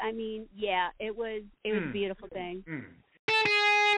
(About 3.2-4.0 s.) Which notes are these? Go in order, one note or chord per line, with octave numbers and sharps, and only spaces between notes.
A4
G#4